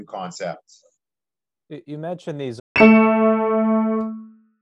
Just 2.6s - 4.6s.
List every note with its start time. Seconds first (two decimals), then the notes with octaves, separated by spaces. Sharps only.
2.76 A3 C#7 E7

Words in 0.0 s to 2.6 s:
concepts. You mentioned these